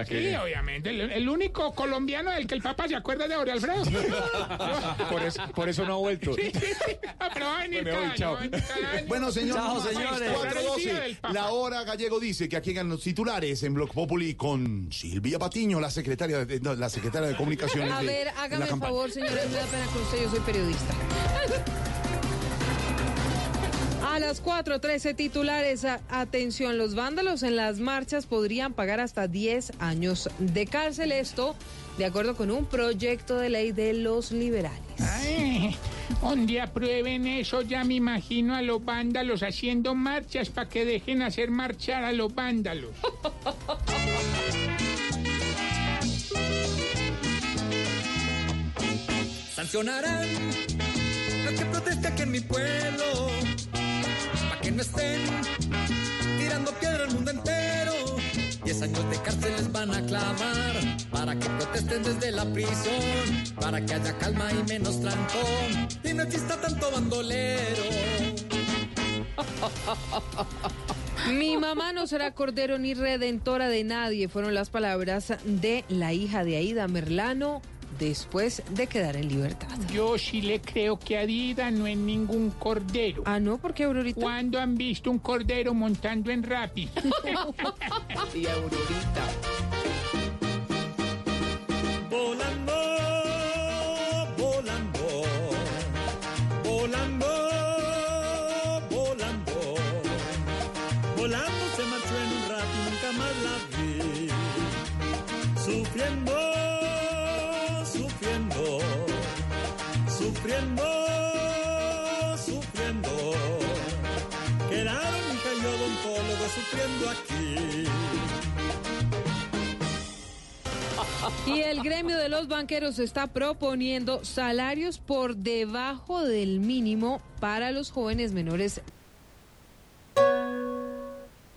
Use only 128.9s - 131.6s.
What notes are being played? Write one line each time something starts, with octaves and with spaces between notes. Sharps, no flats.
B3 C#5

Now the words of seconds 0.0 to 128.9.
Sí, Que... obviamente. El, el único colombiano del que el Papa se acuerda de Jorge Alfredo. Por eso, por eso no ha vuelto. Ah, pero va a venir Me cada voy, chao. va a venir cada año. Bueno, señor, Chao, señores. 4:12. La hora gallego dice que aquí ganan los titulares en Bloc Populi con Silvia Patiño, la secretaria de, no, la secretaria de comunicaciones. A ver, de hágame el favor, señores, me da pena con usted, yo soy periodista. A las 4.13 titulares, a- atención, los vándalos en las marchas podrían pagar hasta 10 años de cárcel. Esto, de acuerdo con un proyecto de ley de los liberales. Ay, donde aprueben eso, ya me imagino a los vándalos haciendo marchas para que dejen hacer marchar a los vándalos. Sancionarán al que proteste aquí en mi pueblo, que no estén tirando piedra al mundo entero. Diez años de cárcel les van a clavar, para que protesten desde la prisión, para que haya calma y menos trancón, y no exista tanto bandolero. Mi mamá no será cordero ni redentora de nadie, fueron las palabras de la hija de Aida Merlano después de quedar en libertad. Yo sí le creo que Adida no es ningún cordero. Ah, no, ¿por qué, Aurorita? ¿Cuándo han visto un cordero montando en Rappi? y Aurorita. Volando, Y el gremio de los banqueros está proponiendo salarios por debajo del mínimo para los jóvenes menores